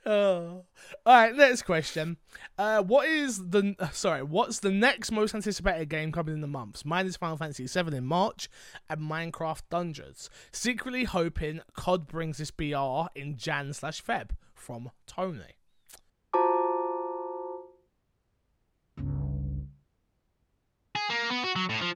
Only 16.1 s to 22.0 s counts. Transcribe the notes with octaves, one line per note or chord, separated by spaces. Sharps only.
F4 F#4 C5 A5 A#5 D6
G1 C#2
G#4
A#3
B3
F#4
F#3
A2
F3